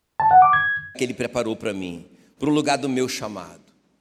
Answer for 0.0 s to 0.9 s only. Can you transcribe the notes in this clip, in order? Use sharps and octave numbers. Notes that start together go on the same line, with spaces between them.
A5
F#5
D6
G#6